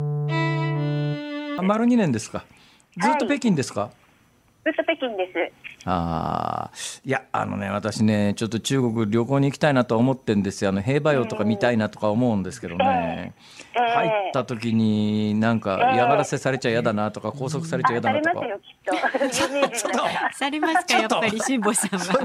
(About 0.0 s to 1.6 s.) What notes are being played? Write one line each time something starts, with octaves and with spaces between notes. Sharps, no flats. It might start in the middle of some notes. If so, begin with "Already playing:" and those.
Already playing: D3
E4
D4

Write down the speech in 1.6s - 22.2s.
あ丸2年ですか。ずっと北京ですか、はいずっと北京です。ああ、いや、あのね、私ね、ちょっと中国旅行に行きたいなと思ってんですよ。あの、兵馬俑とか見たいなとか思うんですけどね。えーえー、入った時に、なんか嫌がらせされちゃ嫌だなとか、拘束されちゃ嫌だなとか。されますよ、きっと。されますか、やっぱり辛坊さんは。